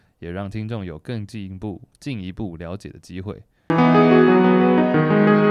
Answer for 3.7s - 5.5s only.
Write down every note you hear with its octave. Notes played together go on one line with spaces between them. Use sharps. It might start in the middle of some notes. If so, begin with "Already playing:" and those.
Already playing: E3 D#4
B3
G#4
F#4
F#3
B3
B4
D#4
D#3
G#3
G#4